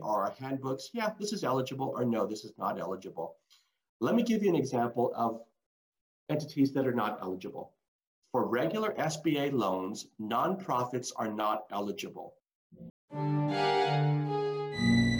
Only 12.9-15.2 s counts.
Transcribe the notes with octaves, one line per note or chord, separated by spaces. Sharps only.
D3 G3 D4
G4 A#4 F5 F#5 G#5
D3
G#4
B1 F#2 A#2 B6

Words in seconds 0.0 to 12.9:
or our handbooks, yeah, this is eligible or no, this is not eligible. Let me give you an example of entities that are not eligible. For regular SBA loans, nonprofits are not eligible.